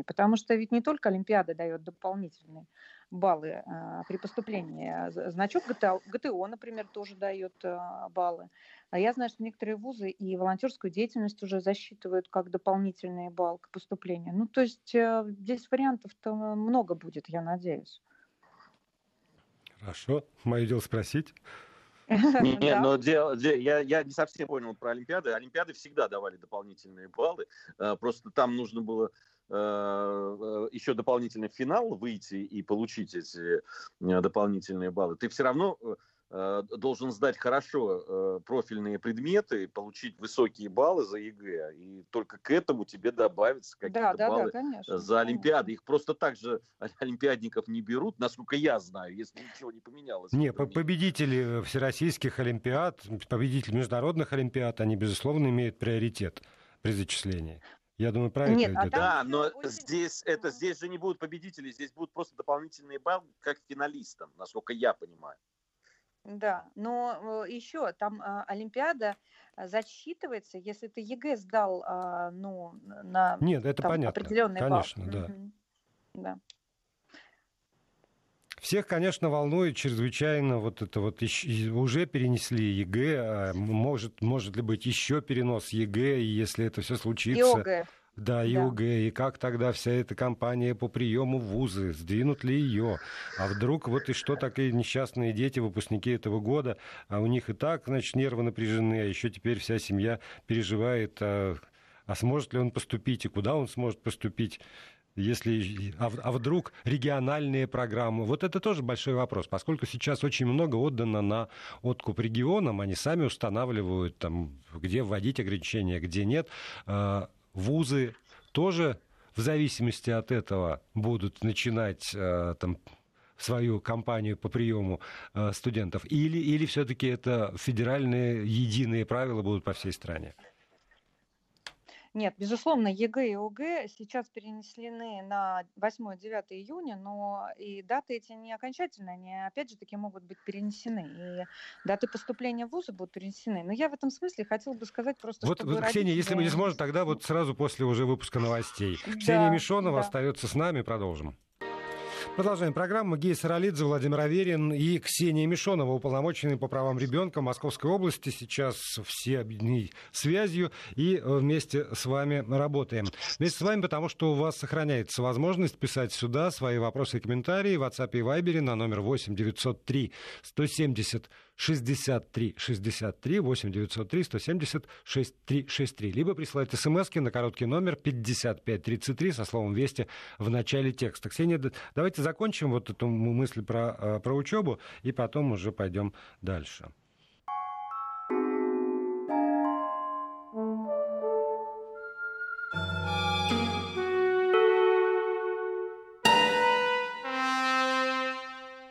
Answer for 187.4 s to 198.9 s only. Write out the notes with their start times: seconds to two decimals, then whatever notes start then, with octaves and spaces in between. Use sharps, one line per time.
187.48 F#5 G#5 C#6
187.91 E6
188.29 B3 C4 D#4 F#4 G#4 A5
189.28 D4 D#5 F5 G#5 A#5 G#6
189.65 C6
190.55 A3
190.87 D5
191.22 A4
191.96 F6
192.73 F#2 E3 A5
193.05 G#5 D6
193.49 A#3 G#4 D#7
193.95 F#4
194.54 A4
196.25 B4 A#5
197.26 C4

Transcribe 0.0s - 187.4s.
Потому что ведь не только Олимпиада дает дополнительные баллы а, при поступлении. Значок ГТО, ГТО, например, тоже дает а, баллы. А я знаю, что некоторые вузы и волонтерскую деятельность уже засчитывают как дополнительный балл к поступлению. Ну, то есть э, здесь вариантов-то много будет, я надеюсь. Хорошо. Мое дело спросить. Нет, но дело, я, я не совсем понял про Олимпиады. Олимпиады всегда давали дополнительные баллы. Э, просто там нужно было еще дополнительный финал выйти и получить эти э, дополнительные баллы, ты все равно должен сдать хорошо профильные предметы, получить высокие баллы за ЕГЭ, и только к этому тебе добавятся какие-то да, баллы да, конечно, за Олимпиады. Их просто так же олимпиадников не берут, насколько я знаю, если ничего не поменялось. Не, победители всероссийских олимпиад, победители международных олимпиад, они, безусловно, имеют приоритет при зачислении. Я думаю, правильно Нет, а Да, но очень... здесь, это, здесь же не будут победители, здесь будут просто дополнительные баллы как финалистам, насколько я понимаю. Да, но э, еще там а, Олимпиада а, засчитывается, если ты ЕГЭ сдал, а, ну, на Нет, это там, понятно. определенный Конечно, балл. да. Угу. да. Всех, конечно, волнует чрезвычайно вот это вот уже перенесли ЕГЭ, а может, может ли быть еще перенос ЕГЭ, если это все случится. И ОГЭ. Да, и да. ОГЭ, и как тогда вся эта кампания по приему в вузы, сдвинут ли ее? А вдруг вот и что такие несчастные дети, выпускники этого года, а у них и так, значит, нервы напряжены, а еще теперь вся семья переживает, а, а сможет ли он поступить, и куда он сможет поступить если, а, а вдруг региональные программы? Вот это тоже большой вопрос, поскольку сейчас очень много отдано на откуп регионам, они сами устанавливают, там, где вводить ограничения, где нет. А, вузы тоже в зависимости от этого будут начинать а, там, свою кампанию по приему студентов? Или, или все-таки это федеральные единые правила будут по всей стране? Нет, безусловно, ЕГЭ и ОГЭ сейчас перенесены на 8-9 июня, но и даты эти не окончательные, они опять же таки могут быть перенесены. И даты поступления в вузы будут перенесены. Но я в этом смысле хотела бы сказать просто, вот, чтобы вот, родители... Ксения, если мы не сможем, тогда вот сразу после уже выпуска новостей. Да, Ксения Мишонова да. остается с нами, продолжим. Продолжаем программу. Гея Саралидзе, Владимир Аверин и Ксения Мишонова, уполномоченные по правам ребенка Московской области. Сейчас все объединены связью и э, вместе с вами работаем. Вместе с вами, потому что у вас сохраняется возможность писать сюда свои вопросы и комментарии в WhatsApp и Viber на номер 8 903 170 63 63 8 903 170 6363. Либо присылайте смс на короткий номер 5533 со словом «Вести» в начале текста. Ксения, давайте закончим вот эту мысль про, э, про учебу и потом уже пойдем дальше.